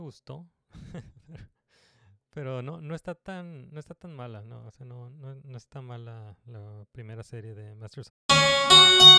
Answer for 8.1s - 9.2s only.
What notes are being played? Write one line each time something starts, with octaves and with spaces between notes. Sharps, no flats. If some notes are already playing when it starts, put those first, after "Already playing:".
C#4
F#4
F#5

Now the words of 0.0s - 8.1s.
gustó. Pero no, no está tan, no está tan mala, no, o sea, no, no, no está mala la primera serie de Masters